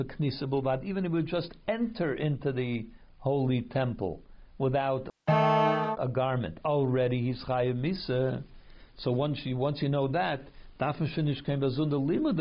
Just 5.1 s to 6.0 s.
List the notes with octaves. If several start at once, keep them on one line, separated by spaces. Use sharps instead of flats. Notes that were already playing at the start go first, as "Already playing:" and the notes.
D#3 A3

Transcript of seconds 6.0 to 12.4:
a garment, already he's chayim so once you once you know that, You